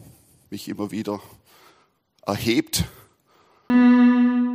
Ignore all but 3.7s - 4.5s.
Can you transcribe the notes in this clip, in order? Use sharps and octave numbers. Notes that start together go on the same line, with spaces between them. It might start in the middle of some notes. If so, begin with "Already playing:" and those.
Already playing: B3